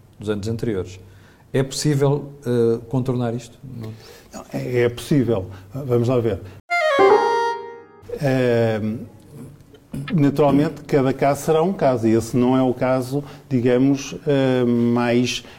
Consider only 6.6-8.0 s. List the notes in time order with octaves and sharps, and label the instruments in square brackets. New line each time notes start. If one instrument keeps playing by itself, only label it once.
[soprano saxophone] F5
D#5
C#5
[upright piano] G4 [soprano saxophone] C5
[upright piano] G#4 [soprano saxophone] A#4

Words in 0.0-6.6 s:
dos anos anteriores. É possível eh, contornar isto? Não. Não, é, é possível. Vamos lá ver.